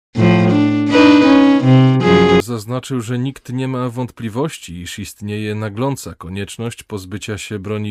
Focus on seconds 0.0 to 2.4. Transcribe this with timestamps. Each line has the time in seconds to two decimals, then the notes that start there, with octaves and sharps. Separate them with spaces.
0.17 A2 F3
0.51 D4
0.89 D4 D#4 B4
1.26 C#4
1.64 C3
2.02 F#2 F3 G#4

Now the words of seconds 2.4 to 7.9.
zaznaczył, że nikt nie ma wątpliwości, iż istnieje nagląca konieczność pozbycia się broni